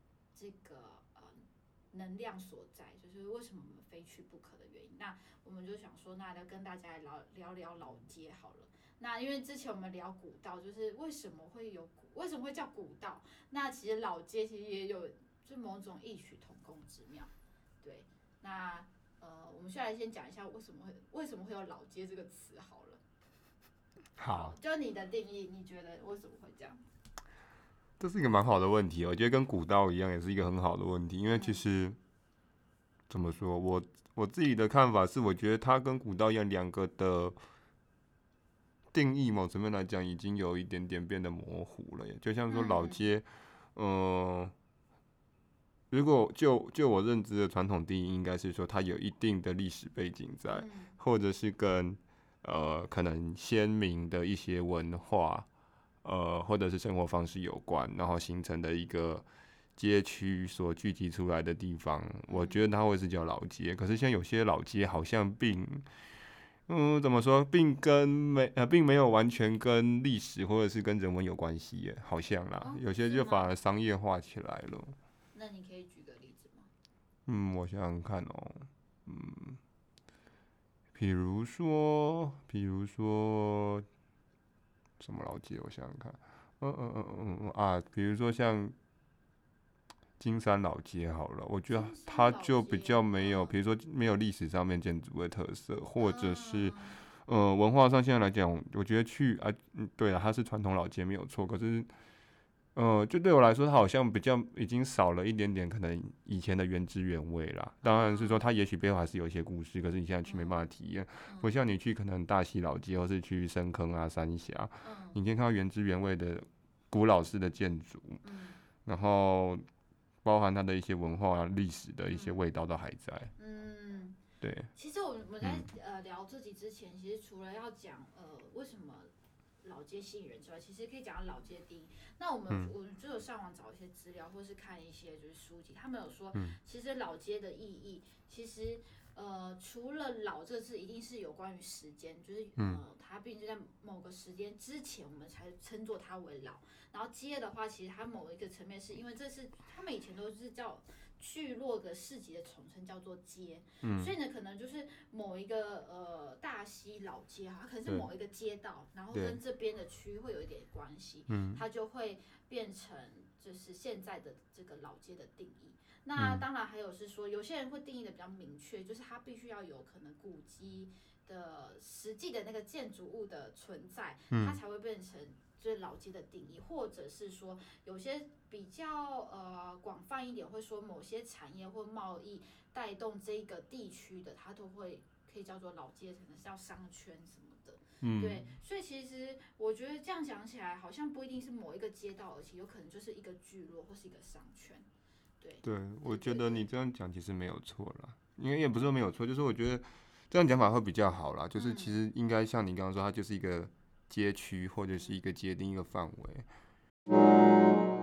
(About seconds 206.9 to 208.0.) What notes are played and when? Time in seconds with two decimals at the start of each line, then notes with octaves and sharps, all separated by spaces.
207.09 A#2 F#3 G#3 D#4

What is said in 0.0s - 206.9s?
这个呃能量所在，就是为什么我们非去不可的原因。那我们就想说，那要跟大家来聊聊聊老街好了。那因为之前我们聊古道，就是为什么会有古，为什么会叫古道？那其实老街其实也有就某种异曲同工之妙，对。那呃，我们先来先讲一下为什么会为什么会有老街这个词好了。好，就你的定义，你觉得为什么会这样？这是一个蛮好的问题，我觉得跟古道一样，也是一个很好的问题。因为其实、嗯、怎么说，我我自己的看法是，我觉得它跟古道一样，两个的定义某层面来讲，已经有一点点变得模糊了。就像说老街，嗯、呃，如果就就我认知的传统定义，应该是说它有一定的历史背景在，嗯、或者是跟。呃，可能鲜明的一些文化，呃，或者是生活方式有关，然后形成的一个街区所聚集出来的地方，我觉得它会是叫老街。可是像有些老街好像并，嗯，怎么说，并跟没呃，并没有完全跟历史或者是跟人文有关系耶，好像啦，哦、有些就反而商业化起来了。那你可以举个例子吗？嗯，我想想看哦，嗯。比如说，比如说什么老街？我想想看，嗯嗯嗯嗯嗯啊，比如说像金山老街好了，我觉得它就比较没有，比如说没有历史上面建筑的特色，或者是呃文化上现在来讲，我觉得去啊，嗯，对啊，它是传统老街没有错，可是。呃，就对我来说，它好像比较已经少了一点点可能以前的原汁原味啦。当然是说，它也许背后还是有一些故事，可是你现在去没办法体验。不像你去可能大溪老街，或是去深坑啊、三峡，你可以看到原汁原味的古老式的建筑，然后包含它的一些文化历史的一些味道都还在。嗯，对。其实我们在呃聊自己之前，其实除了要讲呃为什么。老街吸引人之外，其实可以讲到老街第一。那我们、嗯、我们就有上网找一些资料，或是看一些就是书籍，他们有说，其实老街的意义，其实呃，除了老这个字，一定是有关于时间，就是呃，它毕竟在某个时间之前，我们才称作它为老。然后街的话，其实它某一个层面是因为这是他们以前都是叫。聚落的市集的统称叫做街，嗯、所以呢，可能就是某一个呃大溪老街哈，它可能是某一个街道，然后跟这边的区域会有一点关系，嗯、它就会变成就是现在的这个老街的定义。那当然还有是说，有些人会定义的比较明确，就是它必须要有可能古迹的实际的那个建筑物的存在，它才会变成。就是老街的定义，或者是说有些比较呃广泛一点，会说某些产业或贸易带动这个地区的，它都会可以叫做老街，可能是叫商圈什么的。嗯，对，所以其实我觉得这样讲起来，好像不一定是某一个街道，而且有可能就是一个聚落或是一个商圈。对，对，我觉得你这样讲其实没有错啦，因为也不是说没有错，就是我觉得这样讲法会比较好啦。就是其实应该像你刚刚说，它就是一个。街区或者是一个界定一个范围，